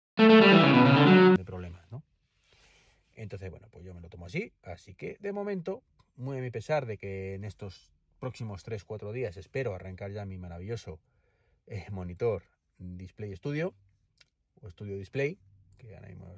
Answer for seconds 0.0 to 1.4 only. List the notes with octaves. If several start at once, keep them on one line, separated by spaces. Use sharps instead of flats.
A3
A3
G3
E3
C#3
B2
C#3
D3
F#3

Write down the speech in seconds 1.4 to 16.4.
de problemas, ¿no? Entonces, bueno, pues yo me lo tomo así. Así que, de momento, muy a mi pesar de que en estos próximos 3-4 días espero arrancar ya mi maravilloso eh, monitor Display Studio o Studio Display, que ahora mismo